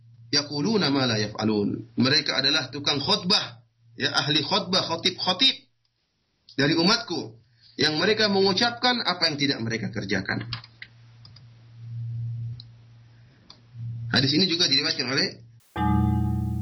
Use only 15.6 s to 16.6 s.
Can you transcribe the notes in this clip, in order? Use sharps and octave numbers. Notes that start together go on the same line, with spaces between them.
E2 A#2 F#3 G#3 D#4